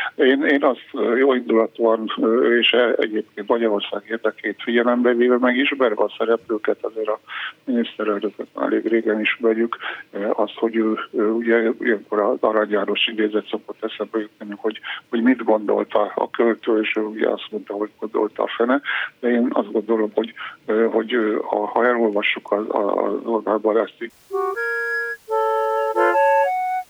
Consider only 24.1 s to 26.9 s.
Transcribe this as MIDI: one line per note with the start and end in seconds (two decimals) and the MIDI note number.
24.31 24.52 66
24.31 24.52 67
24.55 25.12 70
24.55 25.12 92
25.30 25.91 69
25.30 25.91 73
25.94 26.11 65
25.94 26.11 69
25.94 26.11 71
25.94 26.11 73
26.12 26.44 73
26.12 26.44 81
26.44 26.80 78